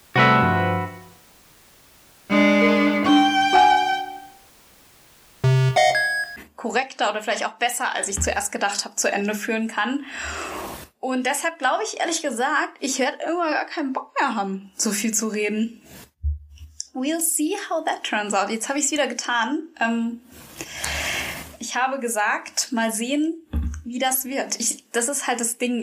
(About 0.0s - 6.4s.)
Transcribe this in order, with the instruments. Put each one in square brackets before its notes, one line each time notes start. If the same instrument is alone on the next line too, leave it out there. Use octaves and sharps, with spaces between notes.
[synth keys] C3 G3 A3 [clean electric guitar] F#4 B4 E5
[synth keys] G2 F3
[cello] G#3 D4
[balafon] A#4
[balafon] D4 C#6 [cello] G5
[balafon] F#4 F#5 G#5
[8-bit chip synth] C3
D#5 F5 F#5
G#6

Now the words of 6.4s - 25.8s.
korrekter oder vielleicht auch besser, als ich zuerst gedacht habe, zu Ende führen kann. Und deshalb glaube ich ehrlich gesagt, ich werde irgendwann gar keinen Bock mehr haben, so viel zu reden. We'll see how that turns out. Jetzt habe ich es wieder getan. Ähm, ich habe gesagt, mal sehen, wie das wird. Ich, das ist halt das Ding.